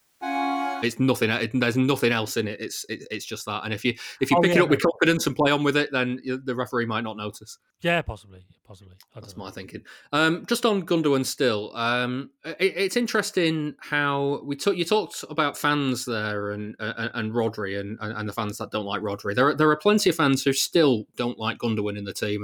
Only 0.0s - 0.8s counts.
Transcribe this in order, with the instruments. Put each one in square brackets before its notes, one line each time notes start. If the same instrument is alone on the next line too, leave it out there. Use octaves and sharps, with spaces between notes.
[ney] C#4 [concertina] F4 F#5 G#5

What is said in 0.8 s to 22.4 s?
It's nothing. It, there's nothing else in it. It's it, it's just that. And if you if you Oh, pick it up with confidence and play on with it, then the referee might not notice. yeah, possibly, possibly. That's know. my thinking. Um, just on Gundogan still, um, it, it's interesting how we took you talked about fans there and and, and Rodri and, and the fans that don't like Rodri. There are, there are plenty of fans who still don't like Gundogan in the team